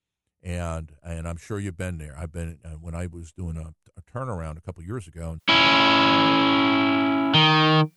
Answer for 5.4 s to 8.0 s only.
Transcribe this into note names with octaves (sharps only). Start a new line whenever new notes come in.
C#4 E4
D#3